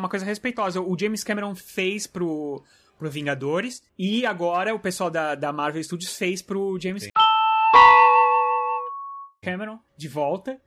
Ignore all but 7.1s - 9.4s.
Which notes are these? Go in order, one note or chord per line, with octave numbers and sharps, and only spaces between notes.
A5 E6 G7
B4 A#5 B5 C#6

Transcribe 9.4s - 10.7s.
Cameron de volta.